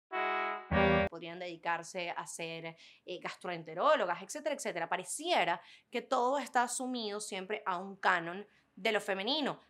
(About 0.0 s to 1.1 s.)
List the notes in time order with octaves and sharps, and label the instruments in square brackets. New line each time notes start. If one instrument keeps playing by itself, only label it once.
[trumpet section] G#3 E4 F#4
[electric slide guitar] E2 B3 [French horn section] G3 [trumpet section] A#3 G4 C#5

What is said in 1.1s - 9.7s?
podrían dedicarse a ser eh, gastroenterólogas, etcétera, etcétera. Pareciera que todo está asumido siempre a un canon de lo femenino.